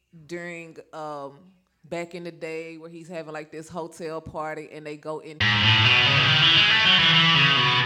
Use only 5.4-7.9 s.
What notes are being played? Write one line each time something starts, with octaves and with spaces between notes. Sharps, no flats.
G#2
A2
B2
C#3
E3
D#3
E3
G#3
A3
F#3
E3
E3
C#3
B2